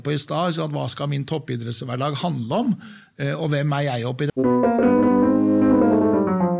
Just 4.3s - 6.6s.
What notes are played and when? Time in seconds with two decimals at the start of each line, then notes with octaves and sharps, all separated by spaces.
4.37 C3
4.44 B2 B3
4.63 A#3
4.79 A#3
4.83 G2 B3
4.96 G#2
5.03 B3
5.09 G2
5.22 G#2 C4
5.61 C4
5.71 B3
5.81 A#3
5.91 A3
6.01 A3
6.13 G3
6.27 F#3
6.40 F3